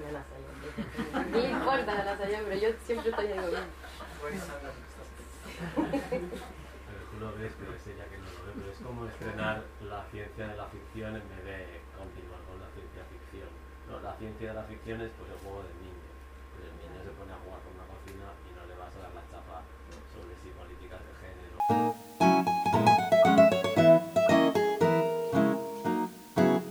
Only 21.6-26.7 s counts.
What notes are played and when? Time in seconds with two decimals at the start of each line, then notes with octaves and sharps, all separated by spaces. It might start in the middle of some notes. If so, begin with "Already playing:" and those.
Already playing: G#5
21.69 A#2 A#3 D#4
22.20 C#3 F#3 C#4 E4 G#5
22.47 G#5
22.66 G#5
22.73 A#2 G#3 B3 E4 A#5
22.87 G#5
22.98 F#5
23.12 E5
23.25 D#3 G#3 C#4 F#5
23.38 E5
23.52 C#5
23.64 C#5
23.76 E3 B3 E4 E5
24.16 E5
24.29 D#3 A#3 C#4 E4 D#5
24.55 G#4
24.81 E3 B3 E4 A#4
25.32 C#3 G#3 C#4 E4
25.84 F#3 A#3 D#4
26.36 C#3 F#3 B3 E4 G#4